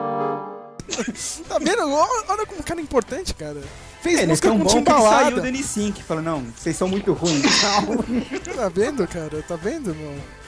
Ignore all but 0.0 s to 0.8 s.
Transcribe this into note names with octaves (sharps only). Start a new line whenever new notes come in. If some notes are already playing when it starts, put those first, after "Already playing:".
Already playing: D3 G3 A#3
G#4